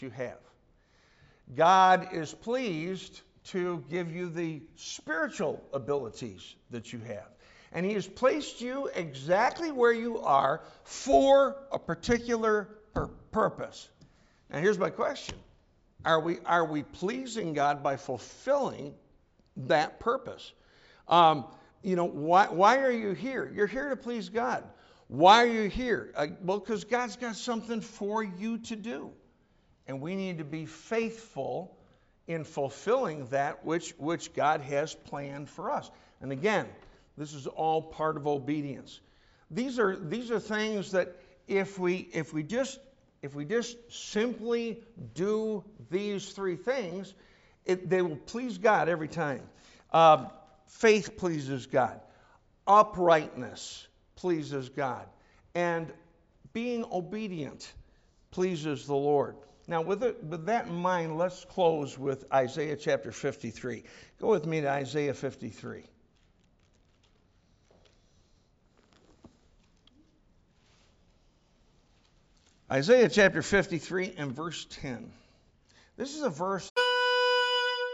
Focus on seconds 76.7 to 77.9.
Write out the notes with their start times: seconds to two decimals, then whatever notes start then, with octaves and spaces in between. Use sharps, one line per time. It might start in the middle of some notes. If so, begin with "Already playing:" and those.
76.77 B4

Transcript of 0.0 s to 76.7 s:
you have. God is pleased to give you the spiritual abilities that you have. And He has placed you exactly where you are for a particular purpose. Now, here's my question Are we, are we pleasing God by fulfilling that purpose? Um, you know, why, why are you here? You're here to please God. Why are you here? Uh, well, because God's got something for you to do. And we need to be faithful in fulfilling that which, which God has planned for us. And again, this is all part of obedience. These are, these are things that if we, if we just if we just simply do these three things, it, they will please God every time. Uh, faith pleases God, uprightness pleases God, and being obedient pleases the Lord. Now, with, it, with that in mind, let's close with Isaiah chapter 53. Go with me to Isaiah 53. Isaiah chapter 53 and verse 10. This is a verse